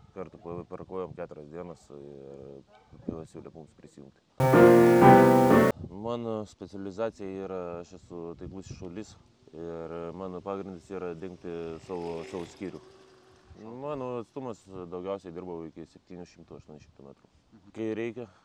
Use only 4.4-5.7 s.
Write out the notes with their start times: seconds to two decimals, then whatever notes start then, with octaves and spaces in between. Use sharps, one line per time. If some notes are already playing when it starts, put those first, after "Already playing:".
Already playing: C3
4.53 F3 A#3 D4
5.01 C3 G3 B3 E4 G4
5.50 F#3 A3 D4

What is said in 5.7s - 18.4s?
Mano specializacija yra, aš esu taiklus šaulys ir mano pagrindas yra dengti savo, savo skyrių. Mano atstumas daugiausiai dirbau iki 700-800 metrų. Kai reikia,